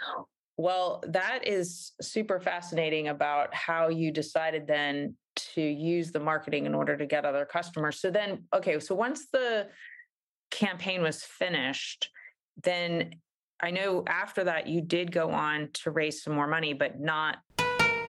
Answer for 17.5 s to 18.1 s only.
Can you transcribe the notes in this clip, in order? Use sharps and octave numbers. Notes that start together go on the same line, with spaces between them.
B4
A#4